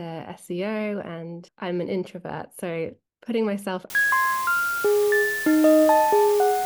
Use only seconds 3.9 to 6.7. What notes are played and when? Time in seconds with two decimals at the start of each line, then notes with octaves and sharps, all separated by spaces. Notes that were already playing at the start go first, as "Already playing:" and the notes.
3.95 G#6
4.12 C6
4.47 F6
4.84 G#4
5.12 A6
5.46 D#4
5.64 D#5
5.89 A5
6.13 G#4
6.40 F#5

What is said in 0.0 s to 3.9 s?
SEO. And I'm an introvert. So putting myself